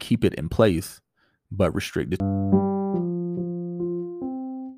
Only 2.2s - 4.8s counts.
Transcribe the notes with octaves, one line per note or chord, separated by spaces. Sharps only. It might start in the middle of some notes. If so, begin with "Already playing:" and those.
Already playing: G2
G3
F3
F3
F4
C4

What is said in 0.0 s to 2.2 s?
keep it in place, but restrict it